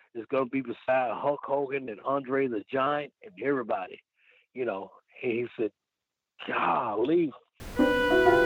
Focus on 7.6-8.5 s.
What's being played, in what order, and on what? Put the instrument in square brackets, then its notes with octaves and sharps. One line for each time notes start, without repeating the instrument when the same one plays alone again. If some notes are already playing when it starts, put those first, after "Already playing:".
[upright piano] C4 D4 [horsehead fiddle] B4
[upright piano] E4 F#4
F4 G4